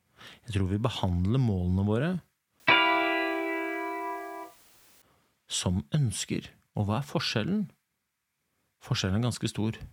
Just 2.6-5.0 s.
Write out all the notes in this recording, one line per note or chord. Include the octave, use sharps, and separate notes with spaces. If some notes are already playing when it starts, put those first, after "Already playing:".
E4 G4 B4 D5 F5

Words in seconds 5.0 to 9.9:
som ønsker. Og hva er forskjellen? Forskjellen er ganske stor,